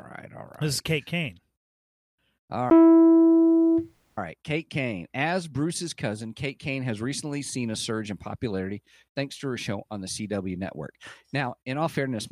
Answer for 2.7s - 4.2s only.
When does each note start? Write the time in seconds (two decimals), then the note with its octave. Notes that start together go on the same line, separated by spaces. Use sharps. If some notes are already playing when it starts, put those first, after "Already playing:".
2.71 E4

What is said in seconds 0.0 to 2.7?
right. All right. This is Kate Kane. All